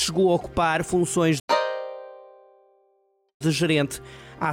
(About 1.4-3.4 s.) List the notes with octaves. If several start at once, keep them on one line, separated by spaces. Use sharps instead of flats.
G4 A#4 C5 D5 D#5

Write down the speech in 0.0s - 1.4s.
chegou a ocupar funções